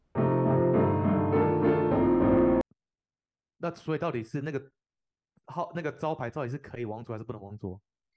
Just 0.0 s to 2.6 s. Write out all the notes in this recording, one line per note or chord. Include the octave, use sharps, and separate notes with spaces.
C3 F3 A3 D#4
C3 F3 A3 D#4
G2 D3 A3 D#4
G2 D3 A3 D#4
D#3 A3 D4 F4 A4
D#3 A3 D4 F4 A4
A#1 A2 F3 C4 D#4
A#1 A2 F3 C4 D#4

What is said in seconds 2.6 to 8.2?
那所以到底是那个号那个招牌到底是可以往左还是不能往左？